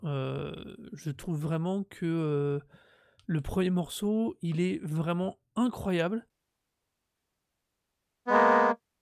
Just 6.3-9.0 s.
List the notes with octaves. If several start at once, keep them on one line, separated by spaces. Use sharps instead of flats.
G#3 A#3 B3